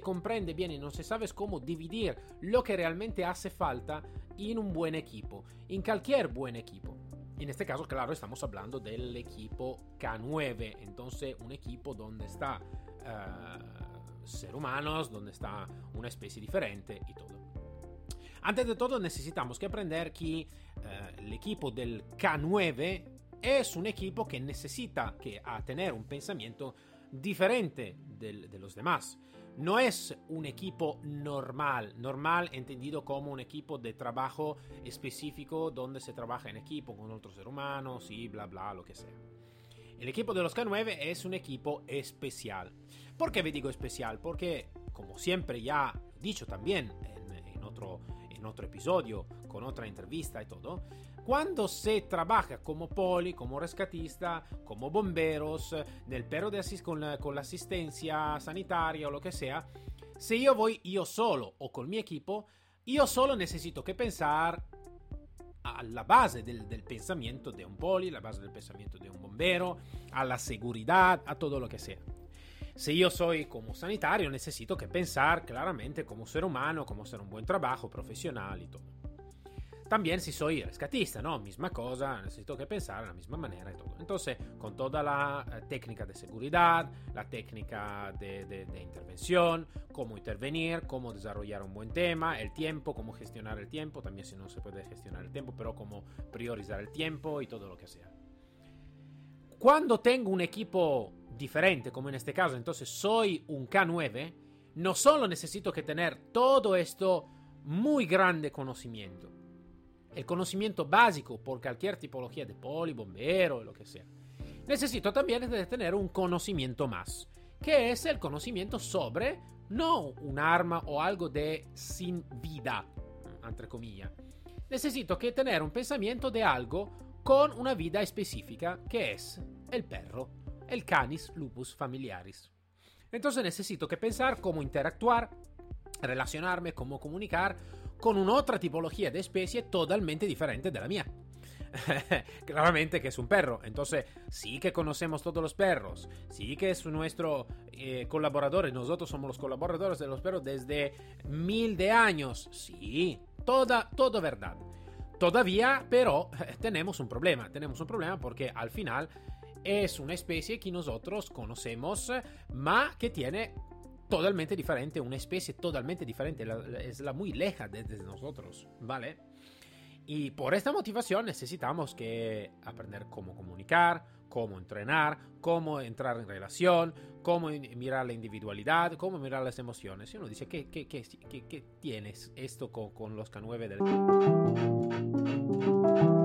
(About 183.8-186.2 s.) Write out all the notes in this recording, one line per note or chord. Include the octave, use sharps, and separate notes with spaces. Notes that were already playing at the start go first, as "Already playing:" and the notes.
Already playing: G3
G3
G4
E3
A#2
A#2
A#2
A#2
C#4
C#3
G3
G3
E4
E3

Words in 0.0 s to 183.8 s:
comprende bien y no se sabe cómo dividir lo que realmente hace falta en un buen equipo, en cualquier buen equipo. En este caso, claro, estamos hablando del equipo K9, entonces un equipo donde está uh, ser humanos, donde está una especie diferente y todo. Antes de todo necesitamos que aprender que eh, el equipo del K9 es un equipo que necesita que, tener un pensamiento diferente de los demás. No es un equipo normal, normal entendido como un equipo de trabajo específico donde se trabaja en equipo con otros seres humanos y bla bla, lo que sea. El equipo de los K9 es un equipo especial. ¿Por qué me digo especial? Porque, como siempre ya dicho también en, en otro en otro episodio, con otra entrevista y todo, cuando se trabaja como poli, como rescatista, como bomberos, del perro de asis con la, con la asistencia sanitaria o lo que sea, si yo voy yo solo o con mi equipo, yo solo necesito que pensar a la base del, del, pensamiento de un poli, la base del pensamiento de un bombero, a la seguridad, a todo lo que sea. Si yo soy como sanitario, necesito que pensar claramente como ser humano, como hacer un buen trabajo profesional y todo. También si soy rescatista, ¿no? Misma cosa, necesito que pensar de la misma manera y todo. Entonces, con toda la eh, técnica de seguridad, la técnica de, de, intervención, cómo intervenir, cómo desarrollar un buen tema, el tiempo, cómo gestionar el tiempo, también si no se puede gestionar el tiempo, pero cómo priorizar el tiempo y todo lo que sea. Cuando tengo un equipo diferente, como en este caso, entonces soy un K9, no solo necesito que tener todo esto muy grande conocimiento, el conocimiento básico por cualquier tipología de poli, bombero, lo que sea. Necesito también tener un conocimiento más, que es el conocimiento sobre no un arma o algo de sin vida, entre comillas. Necesito que tener un pensamiento de algo con una vida específica, que es el perro el Canis lupus familiaris. Entonces necesito que pensar cómo interactuar, relacionarme, cómo comunicar con una otra tipología de especie totalmente diferente de la mía. Claramente que es un perro, entonces sí que conocemos todos los perros, sí que es nuestro eh, colaborador, nosotros somos los colaboradores de los perros desde mil de años, sí, toda, todo verdad. Todavía, pero, tenemos un problema, tenemos un problema porque al final es una especie que nosotros conocemos, ma que tiene totalmente diferente, una especie totalmente diferente, es la muy leja de nosotros, ¿vale? Y por esta motivación necesitamos que aprender cómo comunicar, cómo entrenar, cómo entrar en relación, cómo mirar la individualidad, cómo mirar las emociones. Y uno dice, ¿qué, qué, qué, qué tienes esto con, con los K9 del